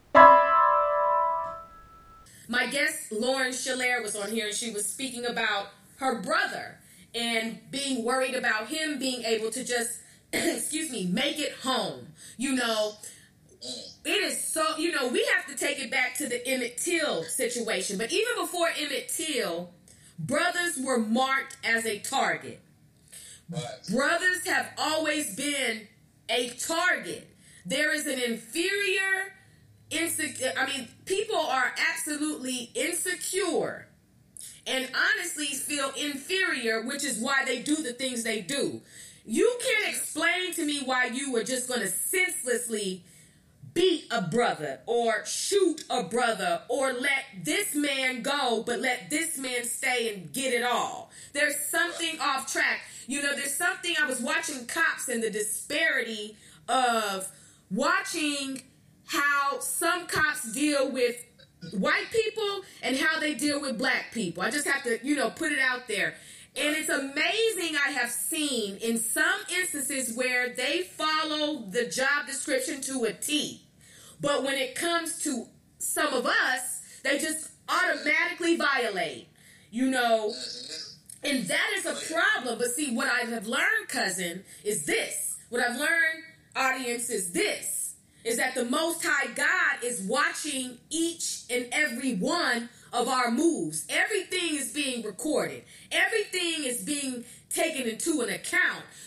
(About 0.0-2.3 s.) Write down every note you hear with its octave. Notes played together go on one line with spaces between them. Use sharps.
D5 E5 B5 C6 E6 G#6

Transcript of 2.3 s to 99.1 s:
My guest Lauren Schiller was on here, and she was speaking about her brother and being worried about him being able to just, excuse me, make it home. You know, it is so you know we have to take it back to the Emmett Till situation. But even before Emmett Till, brothers were marked as a target. Right. Brothers have always been a target. There is an inferior insecure. I mean, people are absolutely insecure and honestly feel inferior, which is why they do the things they do. You can't explain to me why you were just going to senselessly beat a brother or shoot a brother or let this man go but let this man stay and get it all. There's something off track. You know, there's something I was watching cops and the disparity of watching how some cops deal with white people and how they deal with black people. I just have to, you know, put it out there. And it's amazing I have seen in some instances where they follow the job description to a T. But when it comes to some of us, they just automatically violate, you know. And that is a problem. But see, what I have learned, cousin, is this. What I've learned, audience, is this is that the Most High God is watching each and every one of our moves. Everything is being recorded, everything is being taken into an account.